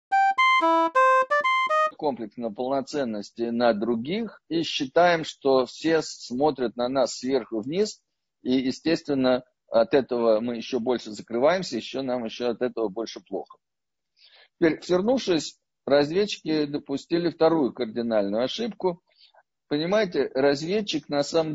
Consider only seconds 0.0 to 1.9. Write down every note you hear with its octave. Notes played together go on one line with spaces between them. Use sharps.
G5
C6
E4
C5
D5
C6
D#5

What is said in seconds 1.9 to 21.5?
комплекс на полноценности на других и считаем, что все смотрят на нас сверху вниз, и, естественно, от этого мы еще больше закрываемся, еще нам еще от этого больше плохо. Теперь, вернувшись, разведчики допустили вторую кардинальную ошибку. Понимаете, разведчик на самом